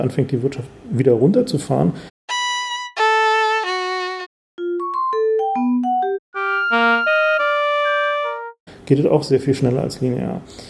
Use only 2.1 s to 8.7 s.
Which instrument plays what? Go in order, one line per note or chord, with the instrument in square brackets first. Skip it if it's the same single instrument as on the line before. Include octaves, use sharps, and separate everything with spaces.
[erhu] B5
A4
F#4
[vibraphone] F4
C#6
C6
A4
G5
B3
F#5
G4
[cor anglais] G4 [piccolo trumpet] F6
[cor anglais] A#3
D#5
D5
[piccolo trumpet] G6
A#4